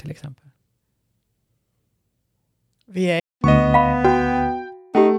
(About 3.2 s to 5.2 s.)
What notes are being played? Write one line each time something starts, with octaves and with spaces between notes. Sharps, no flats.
D2 B3 D#5 C#6
F5 B5
F#4 G5
A3 C#4 D#4 G4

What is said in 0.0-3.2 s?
till exempel. Vi är